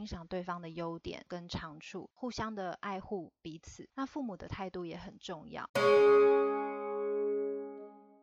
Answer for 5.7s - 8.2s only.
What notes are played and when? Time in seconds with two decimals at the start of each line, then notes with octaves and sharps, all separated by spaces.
5.75 G#3 C#4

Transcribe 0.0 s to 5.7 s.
欣赏对方的优点跟长处，互相的爱护彼此。那父母的态度也很重要。